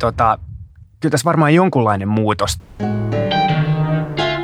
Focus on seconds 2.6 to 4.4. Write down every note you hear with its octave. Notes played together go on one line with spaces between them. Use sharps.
A2 G#3 F#4
D3 F#3 G3
D#3 G5
B2 D3 D#3
F4 E5 F#5 G#5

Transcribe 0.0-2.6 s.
tota, kyllä tässä varmaan jonkunlainen muutos